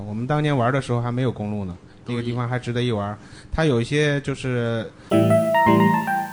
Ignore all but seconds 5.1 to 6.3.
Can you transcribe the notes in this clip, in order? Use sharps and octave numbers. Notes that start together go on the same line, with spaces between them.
A2 E3 G3 E5
E5
A#5
A2 E3 G3 C6
A#5
A5
G5